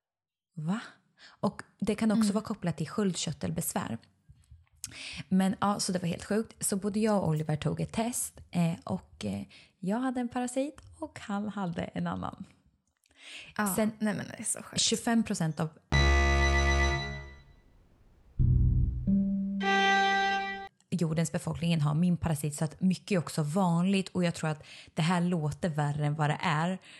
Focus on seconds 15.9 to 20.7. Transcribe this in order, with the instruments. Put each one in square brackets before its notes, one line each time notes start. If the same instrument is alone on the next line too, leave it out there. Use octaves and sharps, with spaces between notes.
[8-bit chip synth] C#2 B6
[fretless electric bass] F1 B1
G3
[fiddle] G4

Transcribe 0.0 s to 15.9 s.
va? Och det kan också mm. vara kopplat till sköldkörtelbesvär. Men ja, så det var helt sjukt. Så både jag och Oliver tog ett test eh, och eh, jag hade en parasit och han hade en annan. Ja, Sen, nej men det är så sjukt. 25 procent av